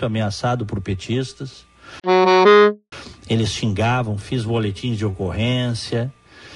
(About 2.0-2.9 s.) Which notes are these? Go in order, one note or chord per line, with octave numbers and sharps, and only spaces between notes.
F#3
F#3
G#3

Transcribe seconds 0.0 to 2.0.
ameaçado por petistas.